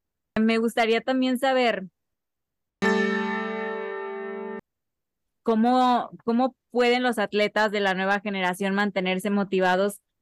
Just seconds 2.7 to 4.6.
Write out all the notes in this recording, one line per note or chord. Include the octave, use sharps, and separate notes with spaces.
G3 A3 A4 A6